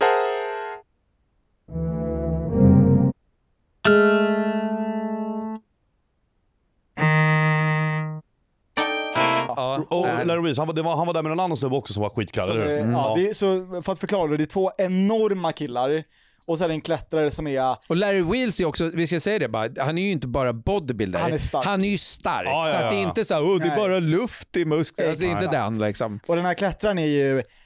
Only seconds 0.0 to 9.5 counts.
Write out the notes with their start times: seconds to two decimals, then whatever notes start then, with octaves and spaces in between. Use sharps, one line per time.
0.01 G#4 A#4 C5 E5 F#5 A5
1.71 D2 E3
2.50 F1 F#2 C#3 G3 A#3 C4
3.85 G#3 A3 F6
6.97 D#3
8.77 D#4 A4 D5 G5
9.15 C3 A3 A#3 E4